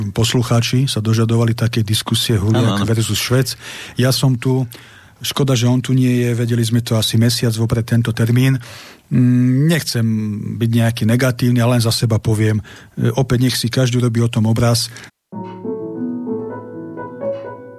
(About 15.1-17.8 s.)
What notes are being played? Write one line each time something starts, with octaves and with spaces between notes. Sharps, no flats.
A2 F#3
A3
E3
B3
A2 A3
A4
B4
E3
B4
A2 C#5
B4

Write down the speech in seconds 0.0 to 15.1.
poslucháči sa dožadovali také diskusie Huliak ano. versus Švec. Ja som tu, škoda, že on tu nie je, vedeli sme to asi mesiac vopred tento termín. Mm, nechcem byť nejaký negatívny, ale len za seba poviem, e, opäť nech si každý robí o tom obraz